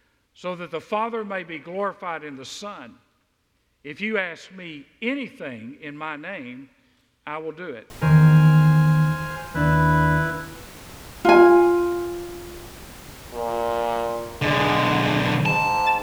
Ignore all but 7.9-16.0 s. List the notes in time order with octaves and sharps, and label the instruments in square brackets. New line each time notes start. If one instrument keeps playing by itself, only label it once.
[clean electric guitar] E2 D#3 A#4 [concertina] C5 G#5 F6
[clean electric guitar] D#2 D4 [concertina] E4 B4
[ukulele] F4 G#5
[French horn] A#2
[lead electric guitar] B1 D3 [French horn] G#3
[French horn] G#2 [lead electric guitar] A5